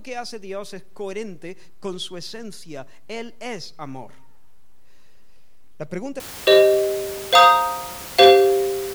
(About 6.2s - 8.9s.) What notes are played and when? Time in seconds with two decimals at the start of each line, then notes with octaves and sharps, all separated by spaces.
6.47 G4 C5 D#5
7.33 C5 F5 A#5 D#6 G6
8.19 G4 C5 F5